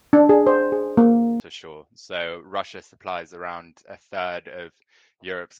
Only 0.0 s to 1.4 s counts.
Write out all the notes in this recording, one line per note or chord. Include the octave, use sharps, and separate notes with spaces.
D4
G#4
C5
G#4
A#3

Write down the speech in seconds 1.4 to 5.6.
for sure. So Russia supplies around a third of Europe's